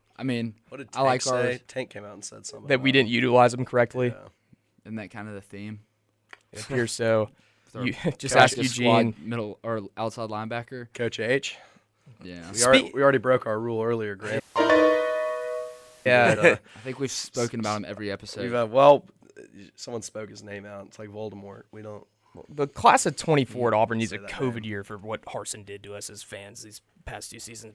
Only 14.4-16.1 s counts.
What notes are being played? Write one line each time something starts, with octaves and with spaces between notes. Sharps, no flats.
D#4 E4 A#4 D5 A#5 C6
B4 D#5 C#6 A6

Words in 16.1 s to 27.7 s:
Yeah. but, uh, I think we've spoken about him every episode. we've, uh, well, someone spoke his name out. It's like Voldemort. We don't. The class of 24 at Auburn needs a COVID name. year for what Harsin did to us as fans these past two seasons.